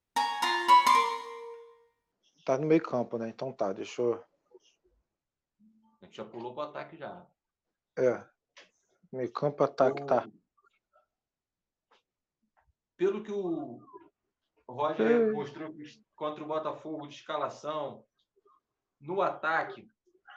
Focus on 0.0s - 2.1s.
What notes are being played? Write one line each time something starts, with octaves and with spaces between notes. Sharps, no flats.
C#5 G#5 A#5
F4 A#5 C6
C#5 B5 C#6
C6 D6
A#4